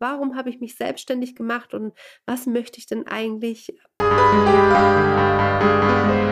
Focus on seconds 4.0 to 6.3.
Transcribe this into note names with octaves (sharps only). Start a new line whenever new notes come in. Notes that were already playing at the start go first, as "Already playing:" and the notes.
Already playing: G2 G#4 G#5
G2
B4 B5
G#3
G4 G5
G#3
F5
G2 G4 G5
D3
G2
G2
G2 G#3 G#4
G2
B3 B4
G#3
C5